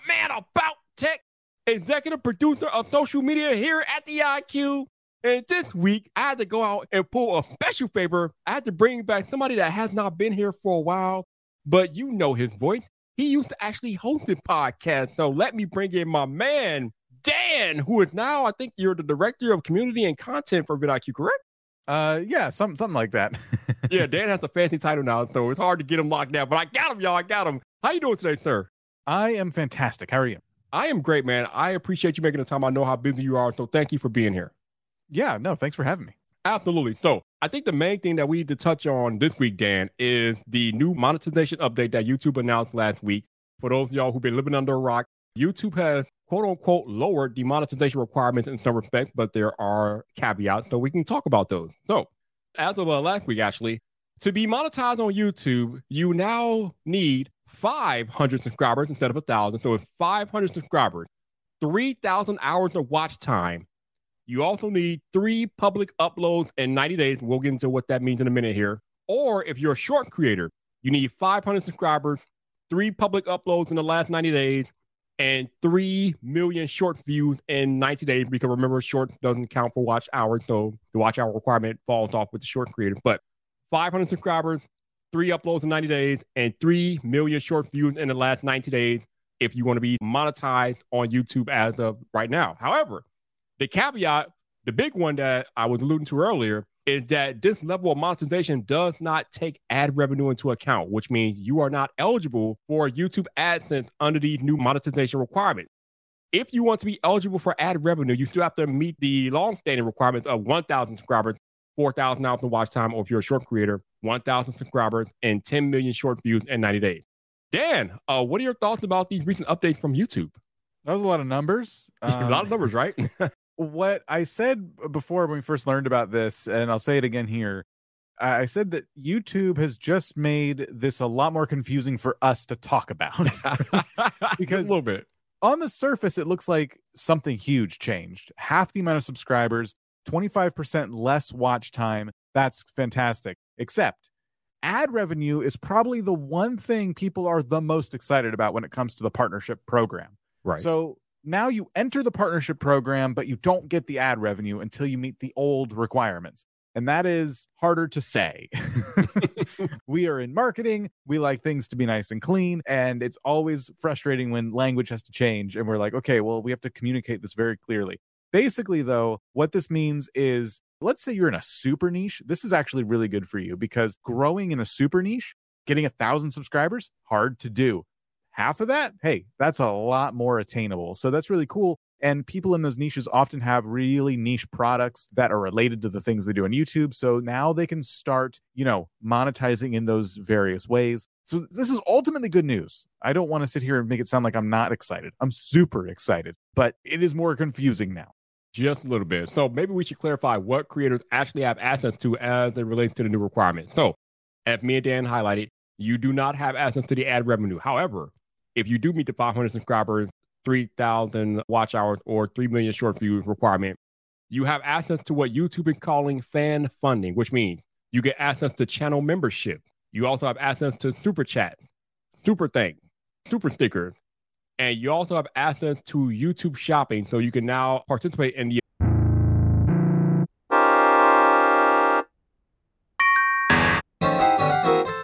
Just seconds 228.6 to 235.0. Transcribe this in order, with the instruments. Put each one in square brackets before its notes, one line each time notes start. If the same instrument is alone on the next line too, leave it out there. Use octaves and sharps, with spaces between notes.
[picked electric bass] E2 A2 E3
D3 F3
[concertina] C#4 D#4 F4 G4 A#4 C5
[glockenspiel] C#6 A#6 D7
G6
[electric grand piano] G1 E2 G#6
[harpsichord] D#3 F3 A3 C#4 C5
D#4 E4 G4 G#4 C5 F#5
B2 D3 C#4 G4
G4 F5 F#5
A#3 C4 E4 F#4 G#4 A#4
A4 C5